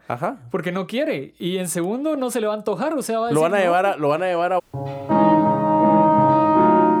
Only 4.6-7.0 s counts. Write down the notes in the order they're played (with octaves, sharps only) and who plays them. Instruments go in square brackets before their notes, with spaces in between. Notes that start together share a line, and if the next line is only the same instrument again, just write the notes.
[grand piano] C#3
[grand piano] E3 G#3 C#4 [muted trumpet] D#4
[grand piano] C#3 [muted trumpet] D#4
[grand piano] E3 G#3 C#4
C#3
F#3 A3 C#4 F4